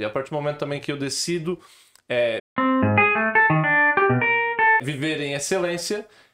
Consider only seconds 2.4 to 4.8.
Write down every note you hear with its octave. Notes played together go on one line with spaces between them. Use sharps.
C4
G#2
G#4
A3
A4
D#3
D4
G4
B2
A#4
A4